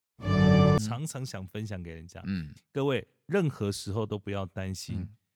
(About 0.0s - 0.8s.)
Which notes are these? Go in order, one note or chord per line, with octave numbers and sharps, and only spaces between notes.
G#1 F#2 D3 D5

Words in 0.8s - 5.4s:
常常想分享给人家。嗯。各位，任何时候都不要担心，嗯